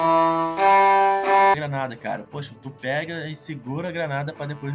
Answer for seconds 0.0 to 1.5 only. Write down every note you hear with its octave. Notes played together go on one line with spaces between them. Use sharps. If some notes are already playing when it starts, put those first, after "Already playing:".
Already playing: E3
G3
G3